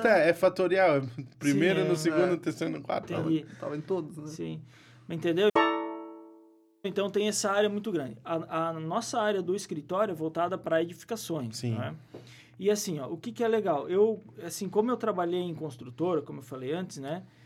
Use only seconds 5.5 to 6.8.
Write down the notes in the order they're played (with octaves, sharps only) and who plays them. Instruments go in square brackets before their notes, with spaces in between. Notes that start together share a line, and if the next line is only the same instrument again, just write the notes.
[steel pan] E4 A4 D5 A#5 C#6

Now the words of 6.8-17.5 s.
Então tem essa área muito grande. A, a nossa área do escritório é voltada para edificações. Sim. né? E assim, ó, o que, que é legal? Eu, assim, como eu trabalhei em construtora, como eu falei antes, né?